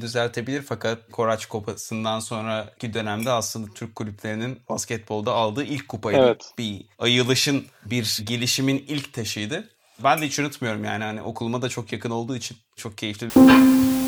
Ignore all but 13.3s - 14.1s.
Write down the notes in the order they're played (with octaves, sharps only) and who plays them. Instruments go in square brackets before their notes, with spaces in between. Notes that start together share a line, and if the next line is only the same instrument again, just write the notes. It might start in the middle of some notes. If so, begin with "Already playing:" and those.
[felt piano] C4